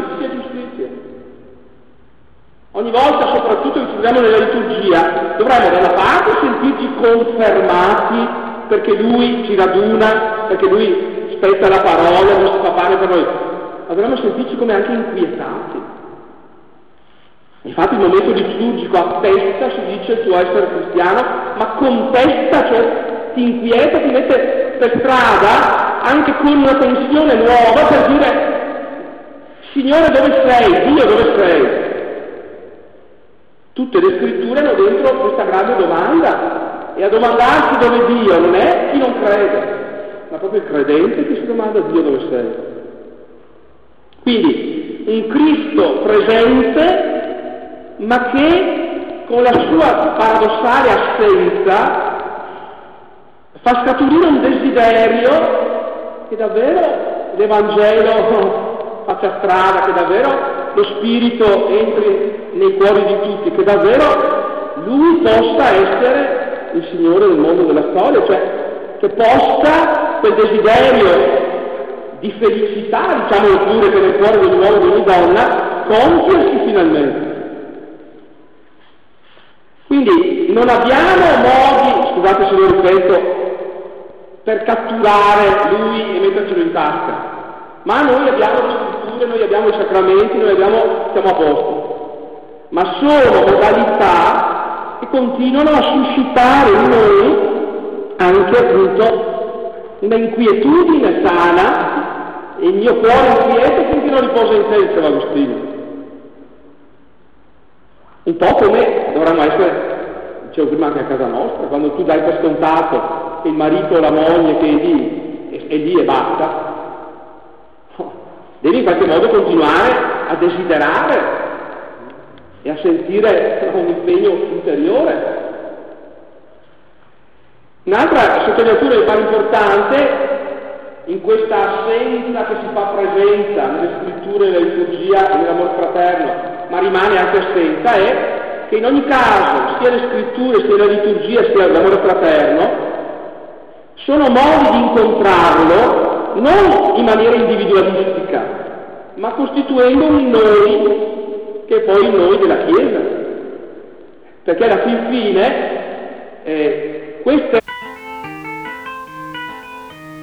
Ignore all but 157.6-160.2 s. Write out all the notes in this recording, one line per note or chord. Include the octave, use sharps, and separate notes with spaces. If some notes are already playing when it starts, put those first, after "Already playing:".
B4
A3 C4
A4
D#3 G4
A4
A3 C4 B4
C5
D#3 C5
B4
A3 C4
B4
D#3 D#5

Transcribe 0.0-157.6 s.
ci sia giustizia. Ogni volta, soprattutto che ci troviamo nella liturgia, dovremmo da una parte sentirci confermati perché lui ci raduna, perché lui spetta la parola, si fa fare per noi, ma dovremmo sentirci come anche inquietati. Infatti il momento liturgico attesta, si dice, il tuo essere cristiano, ma contesta, cioè ti inquieta, ti mette per strada anche con una tensione nuova per dire Signore dove sei? Dio dove sei? Tutte le scritture hanno dentro questa grande domanda e a domandarsi dove Dio non è chi non crede, ma proprio il credente che si domanda Dio dove sei. Quindi un Cristo presente, ma che con la sua paradossale assenza fa scaturire un desiderio che davvero l'Evangelo faccia strada, che davvero lo Spirito entri nei cuori di tutti, che davvero Lui possa essere il Signore del mondo della storia, cioè che possa quel desiderio di felicità, diciamo pure che nel cuore dell'uomo e di ogni donna, compiersi finalmente. Quindi non abbiamo modi, scusate se lo ripeto, per catturare lui e mettercelo in tasca, ma noi abbiamo le scritture, noi abbiamo i sacramenti, noi abbiamo, siamo a posto. Ma sono modalità che continuano a suscitare in noi anche appunto una inquietudine sana e il mio cuore inquieto finché non riposa in te, diceva Agostino. Un po' come dovremmo essere, dicevo prima anche a casa nostra, quando tu dai per scontato che il marito o la moglie che è lì, è, lì e basta, devi in qualche modo continuare a desiderare e a sentire un impegno ulteriore Un'altra sottolineatura mi pare importante in questa assenza che si fa presenza nelle scritture della liturgia e nell'amore fraterno, ma rimane anche assenza, è che in ogni caso, sia le scritture, sia la liturgia, sia l'amore fraterno, sono modi di incontrarlo non in maniera individualistica, ma costituendo un noi che è poi il noi della Chiesa. Perché alla fin fine eh, queste